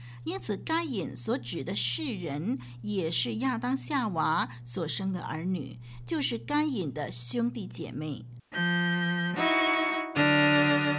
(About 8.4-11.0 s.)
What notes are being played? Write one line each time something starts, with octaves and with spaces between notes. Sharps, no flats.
F3 G6
D#4 E4 F#4 C#6
D3 F#3 D4 D#6 F6